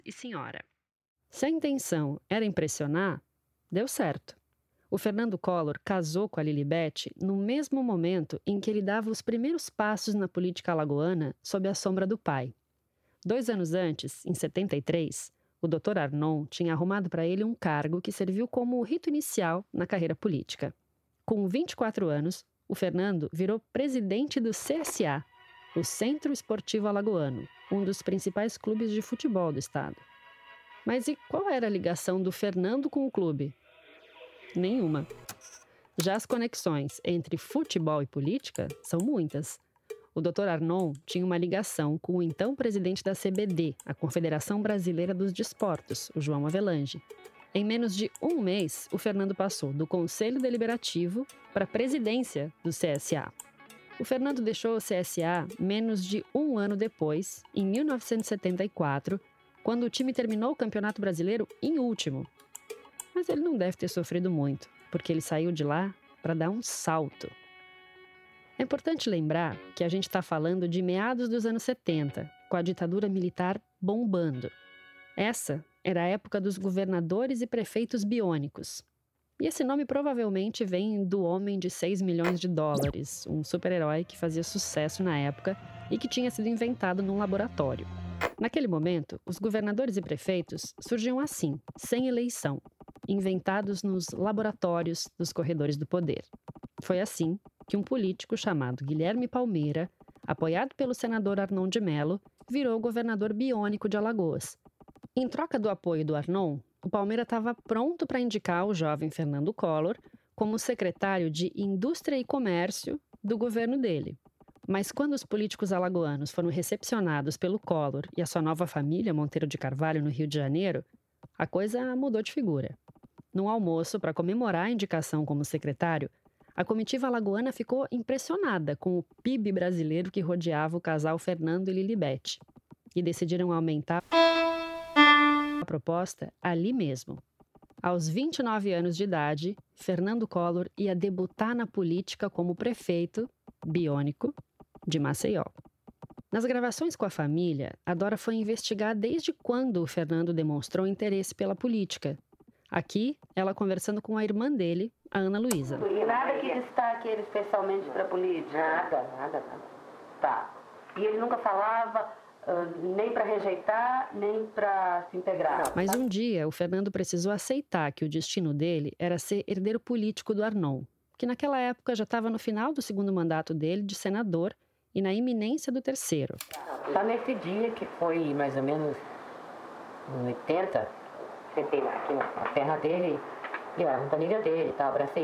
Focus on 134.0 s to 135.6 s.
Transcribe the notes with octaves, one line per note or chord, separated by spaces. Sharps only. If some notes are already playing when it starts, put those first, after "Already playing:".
E4
D4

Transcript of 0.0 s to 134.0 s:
e senhora. Se a intenção era impressionar, deu certo. O Fernando Collor casou com a Lilibete no mesmo momento em que ele dava os primeiros passos na política alagoana sob a sombra do pai. Dois anos antes, em 73, o Dr. Arnon tinha arrumado para ele um cargo que serviu como rito inicial na carreira política. Com 24 anos, o Fernando virou presidente do CSA, o Centro Esportivo Alagoano, um dos principais clubes de futebol do estado. Mas e qual era a ligação do Fernando com o clube? Nenhuma. Já as conexões entre futebol e política são muitas. O Dr. Arnon tinha uma ligação com o então presidente da CBD, a Confederação Brasileira dos Desportos, o João Avelange. Em menos de um mês, o Fernando passou do Conselho Deliberativo para a presidência do CSA. O Fernando deixou o CSA menos de um ano depois, em 1974, quando o time terminou o Campeonato Brasileiro em último. Mas ele não deve ter sofrido muito, porque ele saiu de lá para dar um salto. É importante lembrar que a gente está falando de meados dos anos 70, com a ditadura militar bombando. Essa era a época dos governadores e prefeitos biônicos, e esse nome provavelmente vem do Homem de 6 milhões de dólares, um super-herói que fazia sucesso na época e que tinha sido inventado num laboratório. Naquele momento, os governadores e prefeitos surgiam assim, sem eleição, inventados nos laboratórios dos corredores do poder. Foi assim que um político chamado Guilherme Palmeira, apoiado pelo senador Arnon de Mello, virou governador biônico de Alagoas. Em troca do apoio do Arnon, o Palmeiras estava pronto para indicar o jovem Fernando Collor como secretário de Indústria e Comércio do governo dele. Mas quando os políticos alagoanos foram recepcionados pelo Collor e a sua nova família, Monteiro de Carvalho, no Rio de Janeiro, a coisa mudou de figura. Num almoço para comemorar a indicação como secretário, a comitiva alagoana ficou impressionada com o PIB brasileiro que rodeava o casal Fernando e Lilibete e decidiram aumentar